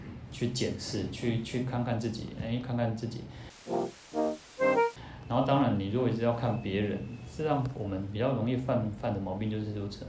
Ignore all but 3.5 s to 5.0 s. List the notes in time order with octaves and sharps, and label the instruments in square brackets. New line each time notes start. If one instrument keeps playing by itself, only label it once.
[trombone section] C2 C3 F3 A#3 F4
D#2 D#3 A#3 D#4
[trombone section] G2 D#3 C4 [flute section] C5
[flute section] A#4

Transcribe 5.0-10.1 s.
然后当然，你如果是要看别人，实际上我们比较容易犯犯的毛病就是如此。